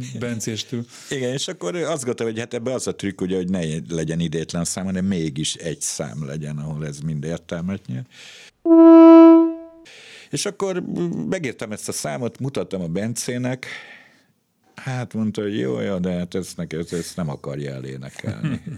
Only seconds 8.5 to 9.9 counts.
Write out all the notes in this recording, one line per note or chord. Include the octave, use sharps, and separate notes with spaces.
E4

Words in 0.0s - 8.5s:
Bencéstől. Igen, és akkor azt gondoltam, hogy hát ebbe az a trükk, ugye, hogy ne legyen idétlen szám, hanem mégis egy szám legyen, ahol ez mind értelmet nyer.